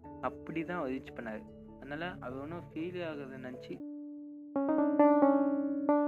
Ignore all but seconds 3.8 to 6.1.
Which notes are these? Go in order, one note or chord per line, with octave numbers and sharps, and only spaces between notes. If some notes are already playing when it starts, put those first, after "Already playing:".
Already playing: D4
C#4
D#4
D4
D4
C#4
D4